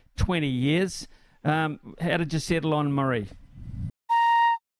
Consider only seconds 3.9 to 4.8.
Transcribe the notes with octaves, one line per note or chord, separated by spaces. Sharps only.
A#5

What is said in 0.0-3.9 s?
20 years. Um, how did you settle on Marie?